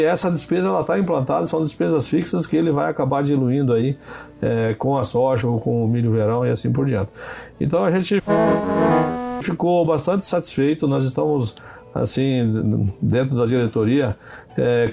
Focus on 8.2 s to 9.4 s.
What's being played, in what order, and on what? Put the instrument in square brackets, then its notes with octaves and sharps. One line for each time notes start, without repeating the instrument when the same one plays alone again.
[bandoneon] E3 G#3
A3
F#2 G#3
F#2
E3 G#3
A3
D#3 B3
E2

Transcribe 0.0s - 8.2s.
essa despesa ela está implantada, são despesas fixas que ele vai acabar diluindo aí é, com a soja ou com o milho verão e assim por diante. Então, a gente